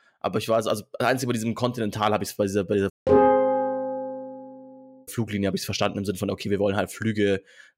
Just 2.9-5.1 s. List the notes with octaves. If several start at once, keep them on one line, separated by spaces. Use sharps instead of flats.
C4 G#4 C5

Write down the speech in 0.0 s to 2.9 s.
Aber ich weiß, also einzig bei diesem Continental habe ich es bei dieser, bei dieser